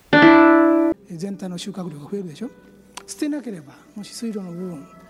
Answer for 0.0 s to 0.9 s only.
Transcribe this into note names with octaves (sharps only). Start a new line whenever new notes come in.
D4
E4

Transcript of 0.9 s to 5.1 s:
全体の収穫量が増えるでしょ。捨てなければもし水路の部分